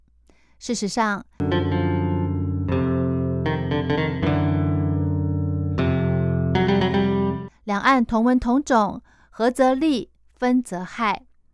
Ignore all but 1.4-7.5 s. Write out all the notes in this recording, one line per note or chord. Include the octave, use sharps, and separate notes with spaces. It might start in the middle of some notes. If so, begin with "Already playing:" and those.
Already playing: F#2 D3
F3
F3
F2 C3
D#3
D3
D3
D#3
F#2 D3 E3
F2 C3
F#3
G3
F#3
G3